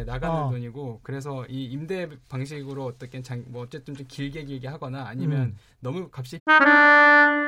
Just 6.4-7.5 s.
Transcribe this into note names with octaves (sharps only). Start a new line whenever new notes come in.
D#4
C#4
D4